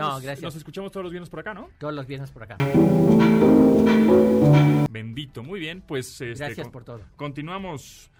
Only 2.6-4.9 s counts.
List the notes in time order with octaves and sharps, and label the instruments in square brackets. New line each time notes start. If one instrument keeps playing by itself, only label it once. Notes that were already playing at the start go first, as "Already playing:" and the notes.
Already playing: [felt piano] C#3
E3 G3 B3
A3
C4 D#4 G4 A#4
A3
C#4 F#4 B4
D3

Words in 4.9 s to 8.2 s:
Bendito, muy bien. Pues este, Gracias con- por todo. Continuamos.